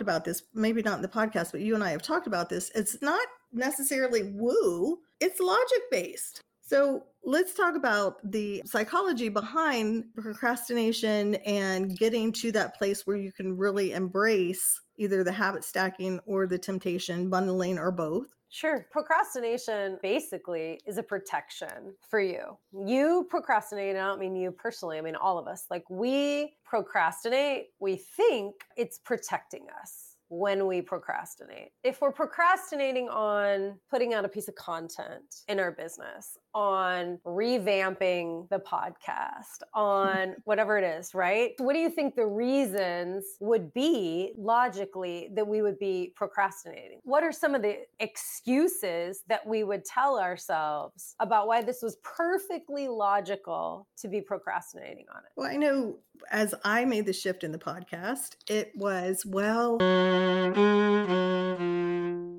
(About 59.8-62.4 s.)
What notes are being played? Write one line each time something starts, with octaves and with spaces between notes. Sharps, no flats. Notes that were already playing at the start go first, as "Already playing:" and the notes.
Already playing: F#3
G#3
F#3
F3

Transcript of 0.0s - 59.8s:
about this, maybe not in the podcast, but you and I have talked about this. It's not necessarily woo, it's logic based. So let's talk about the psychology behind procrastination and getting to that place where you can really embrace either the habit stacking or the temptation bundling or both. Sure. Procrastination basically is a protection for you. You procrastinate, I don't mean you personally, I mean all of us. Like we procrastinate, we think it's protecting us when we procrastinate. If we're procrastinating on putting out a piece of content in our business, on revamping the podcast, on whatever it is, right? What do you think the reasons would be logically that we would be procrastinating? What are some of the excuses that we would tell ourselves about why this was perfectly logical to be procrastinating on it? Well, I know as I made the shift in the podcast, it was, well,